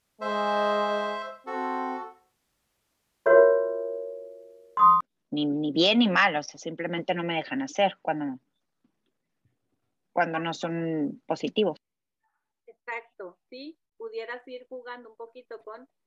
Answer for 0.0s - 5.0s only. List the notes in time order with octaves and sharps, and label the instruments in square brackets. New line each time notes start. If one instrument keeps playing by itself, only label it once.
[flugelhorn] G#3 [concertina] C5 E5
[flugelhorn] C4 [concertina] F#4 A4
[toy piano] F4 F#4 A#4 C#5 E5
C6 D#6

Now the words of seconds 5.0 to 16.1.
ni, ni bien ni mal, o sea, simplemente no me dejan hacer cuando, cuando no son positivos. Exacto, sí, pudieras ir jugando un poquito con